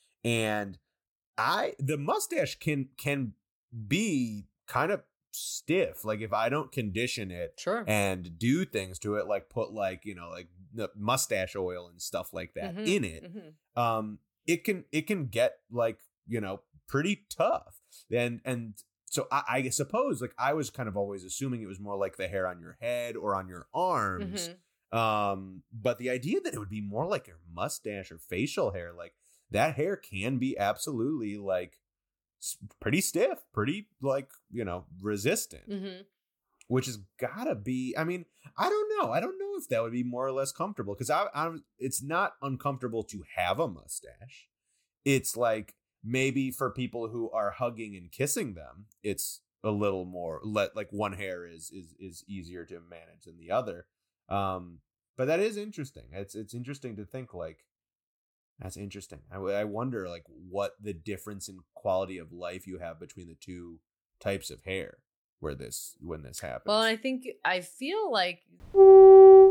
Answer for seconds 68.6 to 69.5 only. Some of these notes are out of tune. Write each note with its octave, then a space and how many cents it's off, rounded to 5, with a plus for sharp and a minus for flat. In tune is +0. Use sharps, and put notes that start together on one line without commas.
G4 -35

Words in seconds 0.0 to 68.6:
And I the mustache can can be kind of stiff. Like if I don't condition it Sure. and do things to it, like put like, you know, like the mustache oil and stuff like that Mhm, in it, mhm. um it can it can get like you know pretty tough and and so I, I suppose like i was kind of always assuming it was more like the hair on your head or on your arms Mhm. um but the idea that it would be more like your mustache or facial hair like that hair can be absolutely like pretty stiff pretty like you know resistant Mhm. which has gotta be i mean i don't know i don't know if that would be more or less comfortable because I, i'm it's not uncomfortable to have a mustache it's like maybe for people who are hugging and kissing them it's a little more let like one hair is is is easier to manage than the other um but that is interesting it's it's interesting to think like that's interesting I, I wonder like what the difference in quality of life you have between the two types of hair where this when this happens Well, I think I feel like